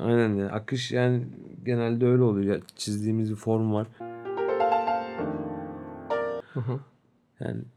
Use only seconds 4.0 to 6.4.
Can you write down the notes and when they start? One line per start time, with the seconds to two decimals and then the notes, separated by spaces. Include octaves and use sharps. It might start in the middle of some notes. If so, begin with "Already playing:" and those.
Already playing: A#2 F4
4.25 G4
4.37 G4 A#4
4.48 A4 C5
4.60 F5 A5
4.72 F5 A5
4.87 F5 A5
5.18 F2 D#3 A3 D4
6.10 A#4 D5